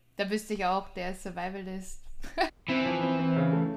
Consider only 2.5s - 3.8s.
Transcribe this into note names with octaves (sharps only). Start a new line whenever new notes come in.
E3 C4
F3
C4
C4
C#3
A3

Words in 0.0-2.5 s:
da wüsste ich auch, der ist Survivalist.